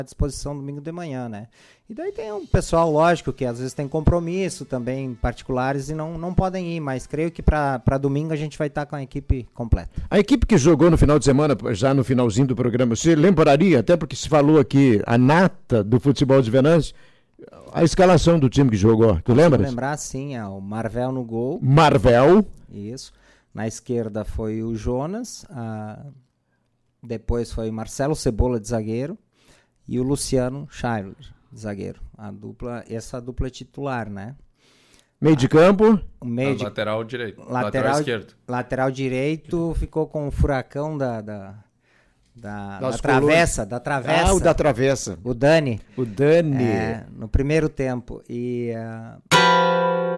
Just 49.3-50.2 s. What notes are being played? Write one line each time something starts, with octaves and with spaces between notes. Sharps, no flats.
F3 F#4 G4 B4